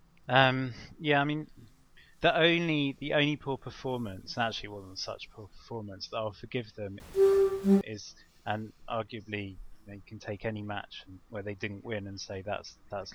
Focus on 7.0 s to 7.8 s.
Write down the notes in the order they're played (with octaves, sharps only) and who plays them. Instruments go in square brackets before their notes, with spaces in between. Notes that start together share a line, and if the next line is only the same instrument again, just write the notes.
[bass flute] G4
G3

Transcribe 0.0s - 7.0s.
Um, yeah, I mean, the only the only poor performance, actually wasn't such poor performance that I'll forgive them,